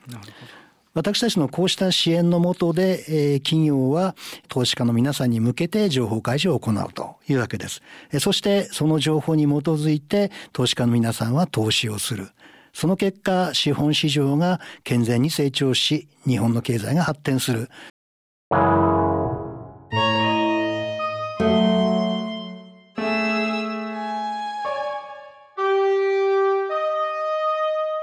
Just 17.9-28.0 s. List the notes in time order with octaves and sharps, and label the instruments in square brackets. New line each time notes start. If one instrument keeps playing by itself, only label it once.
[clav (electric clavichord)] F#2 C#3 E3 G#3
[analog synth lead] A2 [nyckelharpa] C#5 A#5
[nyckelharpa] D#5
[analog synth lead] D#6
[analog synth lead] F#3 [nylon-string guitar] A3 [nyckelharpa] C6
[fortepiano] A3 [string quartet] G#4 E6
[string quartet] G#5
[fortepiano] C#5 D5
[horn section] G4
D#5